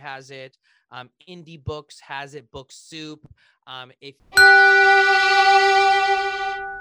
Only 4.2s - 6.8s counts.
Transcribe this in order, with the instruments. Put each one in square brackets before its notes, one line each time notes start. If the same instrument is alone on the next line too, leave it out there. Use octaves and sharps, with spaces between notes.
[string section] G4 [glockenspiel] F#6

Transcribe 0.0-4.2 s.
has it, um, Indie Books has it, Book Soup. Um, if